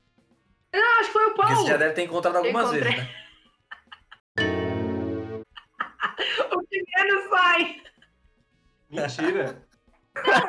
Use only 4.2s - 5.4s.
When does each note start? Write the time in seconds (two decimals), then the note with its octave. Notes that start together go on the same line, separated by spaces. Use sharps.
4.38 F#2 A2 A3 C4 D#4 A6 F#7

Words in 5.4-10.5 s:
o primeiro sai. Mentira.